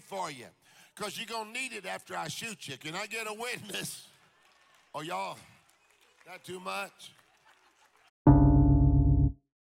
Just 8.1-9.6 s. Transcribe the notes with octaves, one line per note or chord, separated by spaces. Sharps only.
G1 C2 C#3 D4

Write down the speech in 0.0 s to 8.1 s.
for you because you're going to need it after I shoot you. Can I get a witness? Oh, y'all, that too much?